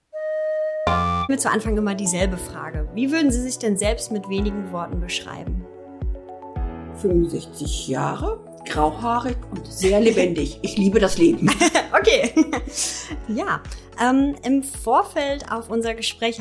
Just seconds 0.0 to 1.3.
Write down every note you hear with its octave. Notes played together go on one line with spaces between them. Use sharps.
D#5
F2 F4 G5 D6